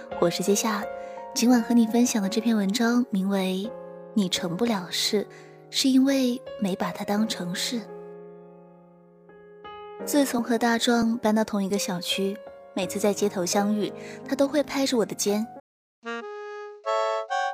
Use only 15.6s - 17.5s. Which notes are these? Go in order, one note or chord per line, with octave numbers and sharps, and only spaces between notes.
A#3
G#4
A4 C#5 E5
C#5 F#5 G5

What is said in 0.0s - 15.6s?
我是接夏。今晚和你分享的这篇文章名为《你成不了事，是因为没把它当成事》。自从和大壮搬到同一个小区，每次在街头相遇，他都会拍着我的肩，